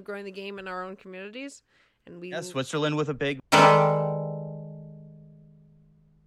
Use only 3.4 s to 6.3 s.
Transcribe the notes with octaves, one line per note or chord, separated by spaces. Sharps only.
D#3 G3 G#3 A4 B4 D5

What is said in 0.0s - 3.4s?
growing the game in our own communities. And we yeah, Switzerland with a big